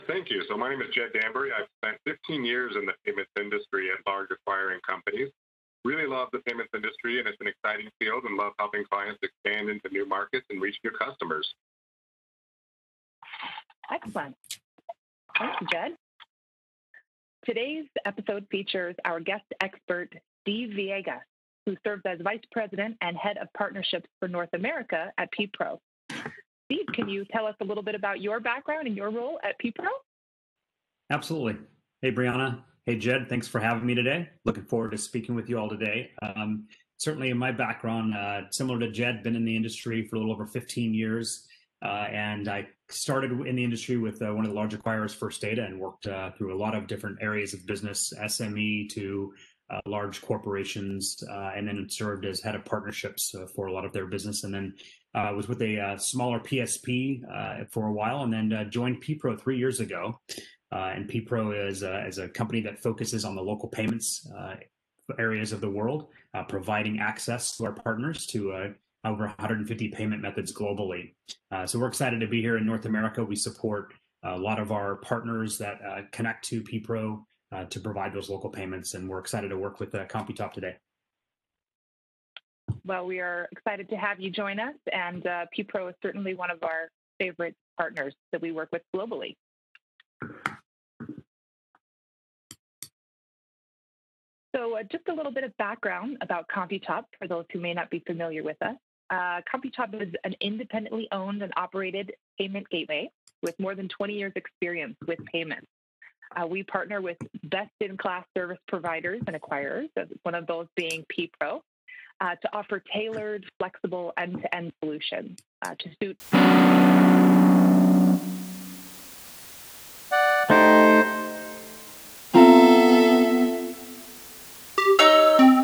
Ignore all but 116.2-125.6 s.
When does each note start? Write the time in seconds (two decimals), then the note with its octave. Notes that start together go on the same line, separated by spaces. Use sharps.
116.33 F#3 B3 C#4 D4 E4 F#4
120.12 D5 F#5
120.50 A3 D#4 G4 C5
122.34 B3 C4 F4 A4 E5 A#5
124.78 G4
124.99 D#4 C#5 E6
125.39 C4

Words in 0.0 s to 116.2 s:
thank you. So my name is Jed Danbury. I've spent 15 years in the payments industry at large acquiring companies. Really love the payments industry, and it's an exciting field, and love helping clients expand into new markets and reach new customers. Excellent. Thank you, Jed. Today's episode features our guest expert, Steve Villegas, who serves as Vice President and Head of Partnerships for North America at PPRO. Steve, can you tell us a little bit about your background and your role at PPRO? Absolutely. Hey, Brianna. Hey, Jed. Thanks for having me today. Looking forward to speaking with you all today. Um, certainly, in my background, uh, similar to Jed, been in the industry for a little over 15 years. Uh, and I started in the industry with uh, one of the large acquirers, First Data, and worked uh, through a lot of different areas of business, SME to uh, large corporations, uh, and then served as head of partnerships uh, for a lot of their business. And then was with a smaller PSP for a while, and then joined PPRO three years ago. and PPRO is, is a company that focuses on the local payments areas of the world, providing access to our partners to over 150 payment methods globally. Uh, so we're excited to be here in North America. We support a lot of our partners that uh, connect to PPRO uh, to provide those local payments, and we're excited to work with uh, CompuTop today. Well, we are excited to have you join us, and uh, PPRO is certainly one of our favorite partners that we work with globally. So, uh, just a little bit of background about CompuTop for those who may not be familiar with us. Uh, CompuTop is an independently owned and operated payment gateway with more than 20 years' experience with payments. Uh, we partner with best in class service providers and acquirers, one of those being PPRO, uh, to offer tailored, flexible end to end solutions uh, to suit